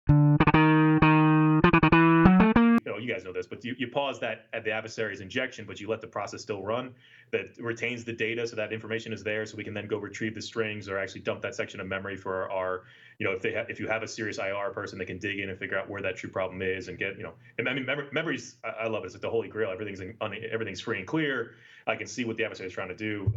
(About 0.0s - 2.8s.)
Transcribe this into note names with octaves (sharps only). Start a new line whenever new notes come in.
D3
D#3
D3
D#3
D#3
F3
E3
D#3
E3
F#3
A3
A#3